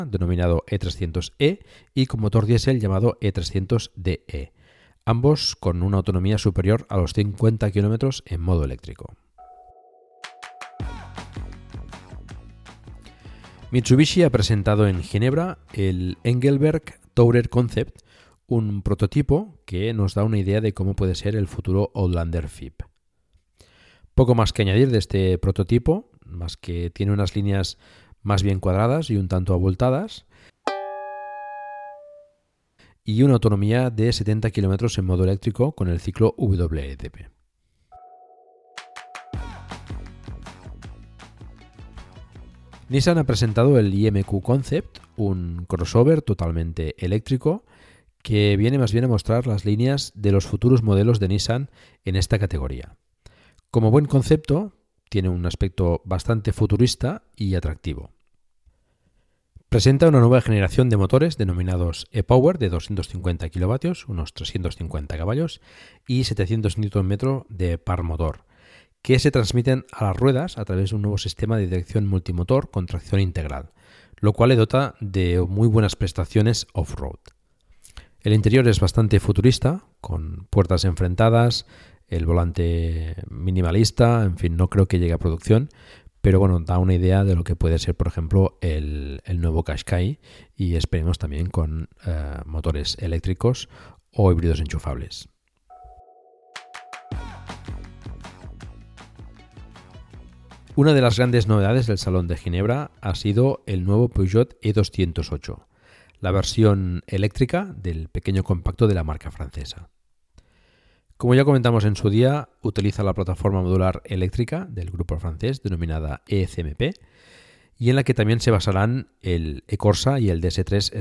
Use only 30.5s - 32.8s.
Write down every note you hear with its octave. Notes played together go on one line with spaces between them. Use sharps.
G4 D5 G#5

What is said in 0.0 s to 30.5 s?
denominado E300E y con motor diésel llamado E300DE, ambos con una autonomía superior a los 50 km en modo eléctrico. Mitsubishi ha presentado en Ginebra el Engelberg Tourer Concept, un prototipo que nos da una idea de cómo puede ser el futuro Outlander FIP. Poco más que añadir de este prototipo, más que tiene unas líneas más bien cuadradas y un tanto abultadas,